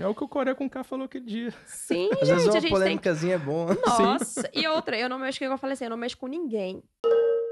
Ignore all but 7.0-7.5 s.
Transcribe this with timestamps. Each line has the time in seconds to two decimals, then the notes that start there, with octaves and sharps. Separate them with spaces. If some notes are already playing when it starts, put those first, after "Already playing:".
7.04 A#4
7.11 C#5